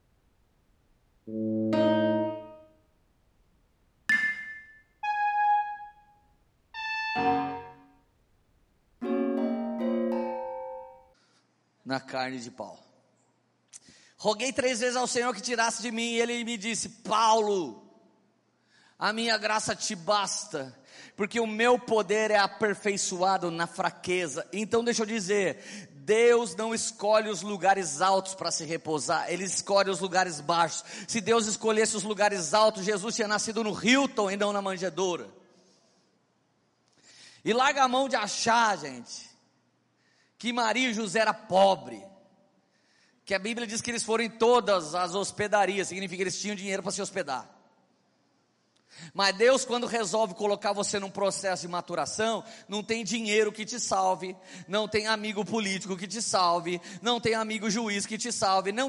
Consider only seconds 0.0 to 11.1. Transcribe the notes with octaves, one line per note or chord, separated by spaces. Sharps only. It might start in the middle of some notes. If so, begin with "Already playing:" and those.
A2
D#4
A6 C7
G#5
A5
F#2 C#3 A#3 F#5
A#3 B3 C#4 F#4 G#4 C#5
A#3 D#5 E5 G5 A#5
A#3 F4 C5 C#5 E5
C5 G5 A5 A#5